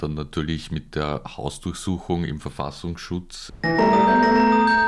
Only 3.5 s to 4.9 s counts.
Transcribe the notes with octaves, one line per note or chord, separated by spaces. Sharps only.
E3 A#6
G3 A3 A#5
G3 A3 D#6
A3 B3 G6
A3 B3 A#6
A#5
D#6
G6